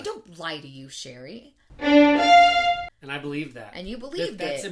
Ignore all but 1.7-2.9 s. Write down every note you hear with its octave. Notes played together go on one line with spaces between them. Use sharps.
D4
F5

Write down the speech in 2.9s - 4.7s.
and I believe that. And you believe that, That's it.